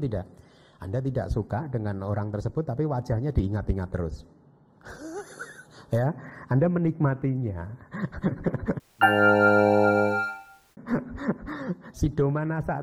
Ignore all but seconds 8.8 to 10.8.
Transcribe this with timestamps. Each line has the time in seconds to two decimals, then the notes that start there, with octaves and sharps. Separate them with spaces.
9.01 G#2 G5 A5 F6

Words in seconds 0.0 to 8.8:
tidak? Anda tidak suka dengan orang tersebut tapi wajahnya diingat-ingat terus. ya, Anda menikmatinya.